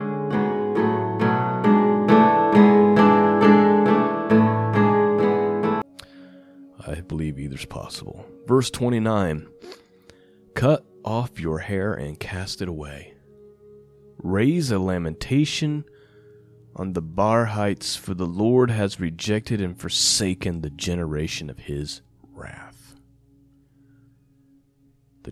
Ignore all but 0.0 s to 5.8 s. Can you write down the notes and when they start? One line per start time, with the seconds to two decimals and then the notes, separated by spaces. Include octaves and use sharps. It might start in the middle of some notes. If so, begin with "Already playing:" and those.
Already playing: D3 G#3 C#4
0.30 G#2 G#3 B3 F#4
0.75 A2 F#3 A3
1.19 B2 F#3 A3
1.64 G#2 G#3 D4
2.08 E3 A3 D4
2.52 G#2 G#3 B3
2.96 E3 G#3 D4
3.41 G#3 D4 A4
3.86 E3 A3 D4
4.30 A2 E3 A3
4.73 G#2 G#3 D4 G#4
5.18 E3 G#3 B3
5.63 E3 A3 E4